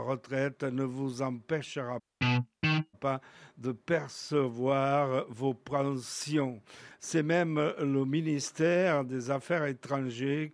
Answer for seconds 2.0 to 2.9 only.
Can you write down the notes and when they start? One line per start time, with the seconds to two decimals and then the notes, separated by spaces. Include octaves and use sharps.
2.22 B2
2.64 D#3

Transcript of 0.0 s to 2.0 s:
retraite ne vous empêchera